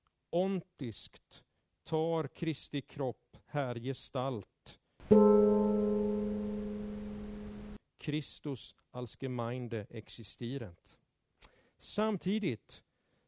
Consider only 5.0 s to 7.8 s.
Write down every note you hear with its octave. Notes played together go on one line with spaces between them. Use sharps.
G#3 A4 C5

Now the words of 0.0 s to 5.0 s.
ontiskt tar Kristi kropp här gestalt,